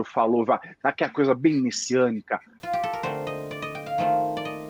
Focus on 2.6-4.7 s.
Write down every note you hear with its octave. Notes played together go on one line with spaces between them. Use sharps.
F4
G4
A4
A#4
D3 A3 C4 C5
D#5
D5
D#5
G5
F5
D#3 A3 C4 F4
D5
D#5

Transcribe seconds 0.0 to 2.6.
falou, vai, tá que a coisa bem messiânica.